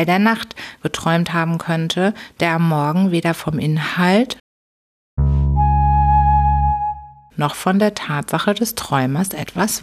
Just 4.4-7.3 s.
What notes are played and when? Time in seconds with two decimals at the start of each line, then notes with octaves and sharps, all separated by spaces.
5.18 C#2
5.57 G#5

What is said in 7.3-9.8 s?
noch von der Tatsache des Träumers etwas